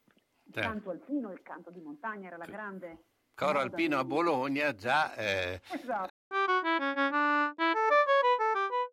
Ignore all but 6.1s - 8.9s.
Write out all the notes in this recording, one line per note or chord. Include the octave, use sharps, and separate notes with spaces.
G4
F#4
E4
C#4
C#4
D4
E4
A4
D5
C#5
B4
A4
G4
B4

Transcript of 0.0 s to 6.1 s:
Il certo. canto alpino, il canto di montagna era la grande Coro Alpino a Bologna già eh, esatto.